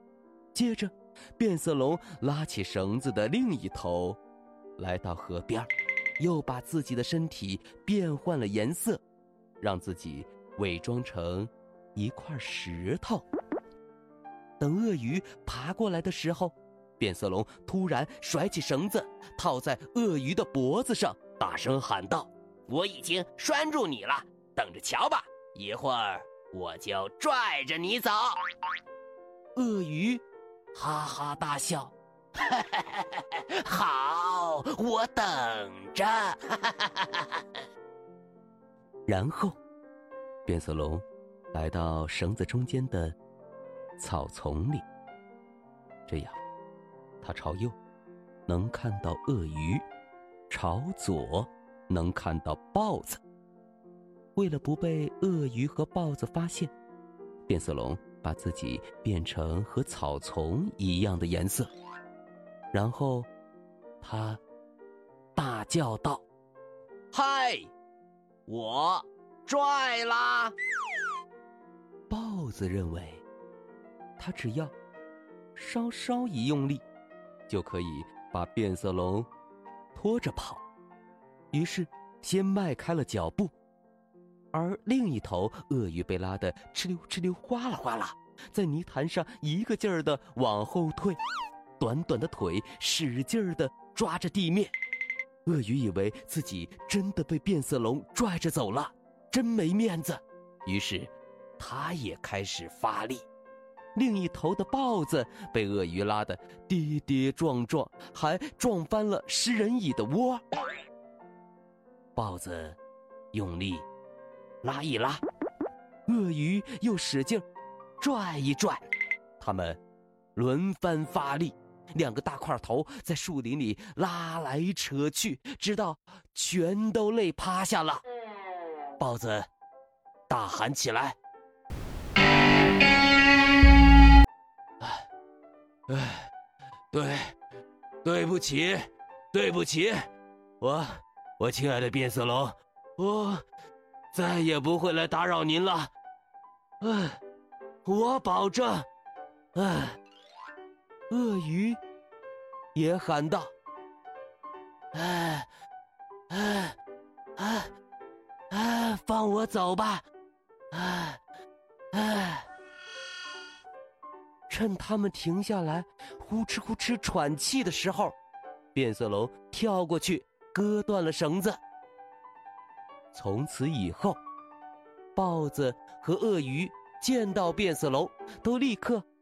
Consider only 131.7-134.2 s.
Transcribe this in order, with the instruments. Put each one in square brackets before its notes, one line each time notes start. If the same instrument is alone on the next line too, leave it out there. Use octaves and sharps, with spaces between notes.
[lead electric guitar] D3 G3
C#4
[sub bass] A1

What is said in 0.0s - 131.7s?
接着，变色龙拉起绳子的另一头，来到河边，又把自己的身体变换了颜色，让自己伪装成一块石头。等鳄鱼爬过来的时候，变色龙突然甩起绳子，套在鳄鱼的脖子上。大声喊道：“我已经拴住你了，等着瞧吧！一会儿我就拽着你走。”鳄鱼哈哈大笑：“好，我等着。”然后，变色龙来到绳子中间的草丛里，这样，他朝右能看到鳄鱼。朝左能看到豹子。为了不被鳄鱼和豹子发现，变色龙把自己变成和草丛一样的颜色，然后他大叫道：“嗨，我拽啦！”豹子认为，他只要稍稍一用力，就可以把变色龙。拖着跑，于是先迈开了脚步。而另一头鳄鱼被拉得哧溜哧溜哗啦哗啦，在泥潭上一个劲儿的往后退，短短的腿使劲儿的抓着地面。鳄鱼以为自己真的被变色龙拽着走了，真没面子，于是，它也开始发力。另一头的豹子被鳄鱼拉得跌跌撞撞，还撞翻了食人蚁的窝。豹子用力拉一拉，鳄鱼又使劲拽一拽，他们轮番发力，两个大块头在树林里拉来扯去，直到全都累趴下了。豹子大喊起来